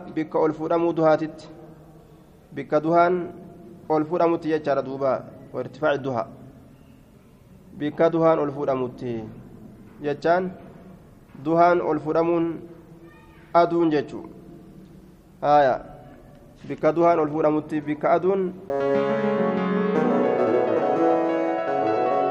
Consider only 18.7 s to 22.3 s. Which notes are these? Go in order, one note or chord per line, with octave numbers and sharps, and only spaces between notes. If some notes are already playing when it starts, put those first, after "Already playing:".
Already playing: C#3
C#4
G#3
A3
G#3
F#3
G#3
A3
D#3 B3
B2
C#3 A4
B2 C#5
B2 E5
A2
B2 C#5
A2 D#5
D#3
C#3 F#5
E3 E5
D#5
C#5
F#5
E5
C#3 F#5
F#5
A2 E5
B2
C#3 F#4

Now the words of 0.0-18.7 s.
بك ألفرم دهاتت بك دهان ألفرم تيجار دوبا وارتفاع الدها بك دهان ألفرم جتان دهان ألفرم أدون جتشو آية بك دهان ألفرم بك أدون